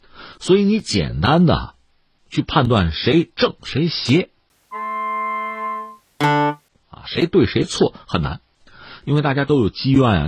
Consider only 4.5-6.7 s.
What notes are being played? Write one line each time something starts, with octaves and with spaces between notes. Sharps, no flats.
A3 C6
D3 D4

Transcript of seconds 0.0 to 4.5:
所以你简单的去判断谁正谁邪